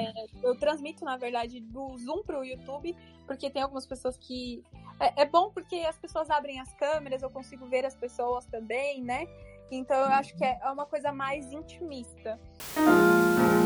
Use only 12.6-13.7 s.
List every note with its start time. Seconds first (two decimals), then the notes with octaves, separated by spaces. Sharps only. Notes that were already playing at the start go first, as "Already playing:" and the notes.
12.76 D#4
12.86 A#2 F3 G#3 F4
13.37 A#2 F3 G#3